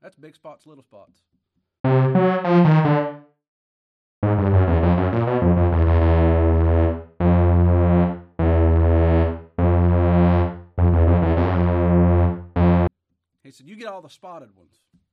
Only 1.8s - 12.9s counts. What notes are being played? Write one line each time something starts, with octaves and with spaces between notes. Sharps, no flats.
C3
F#3
F3
D#3
D3
G#2
G2
F#2
E2
F2
F#2
A#2
B2
F2
F2
E2
E2
E2
F2
E2
F2
F2
E2
F2
E2
F2
F#2
F2
F2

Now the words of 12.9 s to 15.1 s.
He said, You get all the spotted ones.